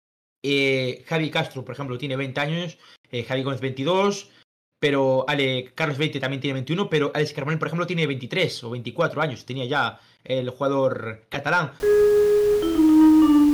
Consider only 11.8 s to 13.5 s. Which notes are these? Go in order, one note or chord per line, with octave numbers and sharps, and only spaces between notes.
G#4
E4
D#4
D#4
D#4
D4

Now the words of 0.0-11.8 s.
Eh, Javi Castro, por ejemplo, tiene 20 años. Eh, Javi Gómez 22. Pero Ale, Carlos 20 también tiene 21, pero Alex Carmona, por ejemplo, tiene 23 o 24 años, tenía ya el jugador catalán.